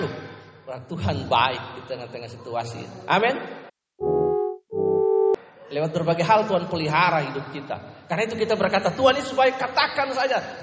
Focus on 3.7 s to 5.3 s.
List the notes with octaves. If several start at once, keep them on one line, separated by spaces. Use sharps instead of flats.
D#2 C#3 E3 F#4 G#4
G2 E3 G4 A4